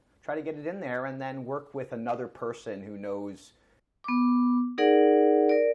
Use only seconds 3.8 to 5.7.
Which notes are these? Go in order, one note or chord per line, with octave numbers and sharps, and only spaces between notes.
B3 D6
D#4 G#4 A#4 D5 F#5
A#4 D5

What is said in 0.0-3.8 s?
try to get it in there and then work with another person who knows